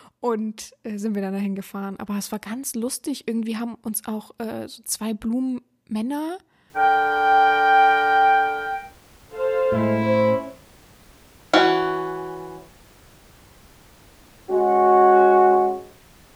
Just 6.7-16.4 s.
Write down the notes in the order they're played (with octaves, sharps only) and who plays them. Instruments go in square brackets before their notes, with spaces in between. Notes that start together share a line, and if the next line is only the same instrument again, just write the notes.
[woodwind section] D3 A#4 G5
[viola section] A4 C5 F5
[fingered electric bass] A2 [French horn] G#3 [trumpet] E4
[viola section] C#4 [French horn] C5
[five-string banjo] E3 C#4 F#4
[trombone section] G#3 C#4 F#4